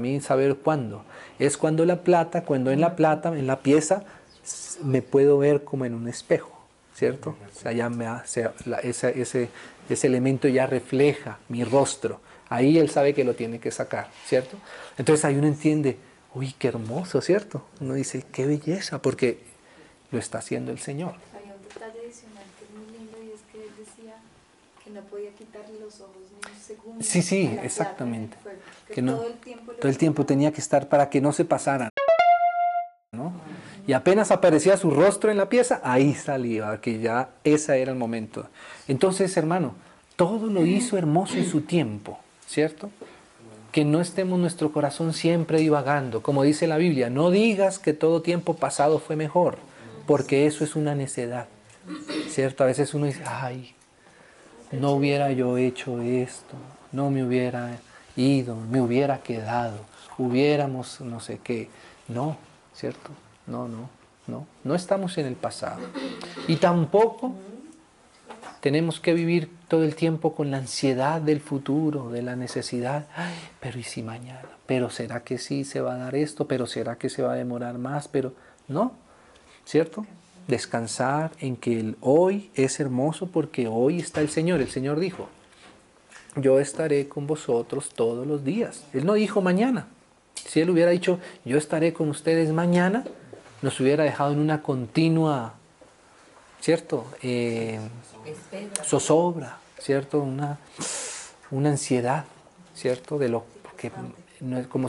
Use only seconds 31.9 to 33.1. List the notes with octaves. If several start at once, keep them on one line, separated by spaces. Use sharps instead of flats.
C#5
E5
F5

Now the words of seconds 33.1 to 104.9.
¿no? Y apenas aparecía su rostro en la pieza, ahí salía, que ya ese era el momento. Entonces, hermano, todo lo hizo hermoso en su tiempo, ¿cierto? Que no estemos nuestro corazón siempre divagando. Como dice la Biblia, no digas que todo tiempo pasado fue mejor, porque eso es una necedad, ¿cierto? A veces uno dice, ay, no hubiera yo hecho esto, no me hubiera ido, me hubiera quedado, hubiéramos no sé qué. No, ¿cierto? No, no, no. No estamos en el pasado. Y tampoco tenemos que vivir todo el tiempo con la ansiedad del futuro, de la necesidad. pero ¿y si mañana? ¿Pero será que sí se va a dar esto? ¿Pero será que se va a demorar más? Pero no, ¿cierto? Descansar en que el hoy es hermoso porque hoy está el Señor. El Señor dijo, yo estaré con vosotros todos los días. Él no dijo mañana. Si Él hubiera dicho, yo estaré con ustedes mañana, nos hubiera dejado en una continua, ¿cierto? Eh, zozobra, ¿cierto? Una, una ansiedad, ¿cierto? De lo que no es como